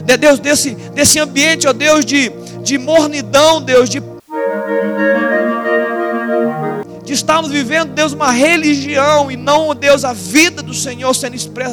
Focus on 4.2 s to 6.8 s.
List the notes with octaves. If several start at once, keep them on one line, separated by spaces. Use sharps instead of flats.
D#4 A#4 C#5
G#3
D#4 A#4 C#5
G#3
D#4 A#4 C#5
A#3
F4 A#4 D#5
A#3
F4 A#4 D#5
A#3
F4 A#4 D#5
A#3
F4 A#4 D#5
D#3
G3 A#3 D#4 G#4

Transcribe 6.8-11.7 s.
de estarmos vivendo, Deus, uma religião e não, Deus, a vida do Senhor sendo expressa